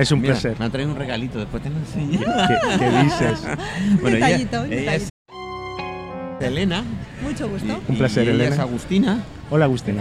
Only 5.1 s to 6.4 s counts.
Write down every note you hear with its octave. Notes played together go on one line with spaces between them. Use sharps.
C2 G2 F#4 C6
F2 C#5 G#5
F#3 C4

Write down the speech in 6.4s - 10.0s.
Elena. Mucho gusto. y- Un placer, y ella Elena. es Agustina. Hola, Agustina.